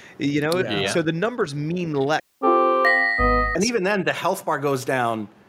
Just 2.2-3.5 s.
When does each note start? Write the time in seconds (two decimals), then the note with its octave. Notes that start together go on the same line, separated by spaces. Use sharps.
2.43 C4 F4 G4 A4
2.85 F5 A#6 B6
3.19 G#1 B3 D#5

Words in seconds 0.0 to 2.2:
You know, yeah. so the numbers mean less.